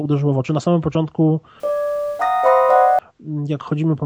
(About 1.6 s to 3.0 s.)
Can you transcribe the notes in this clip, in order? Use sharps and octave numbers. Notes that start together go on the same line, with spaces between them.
D5
F5 F#5 A#5 D#6 A#6
C5 E5 B5 C6 D#6 A#6
D5 D#5 F#5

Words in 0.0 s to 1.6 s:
uderzyło w oczy. Na samym początku,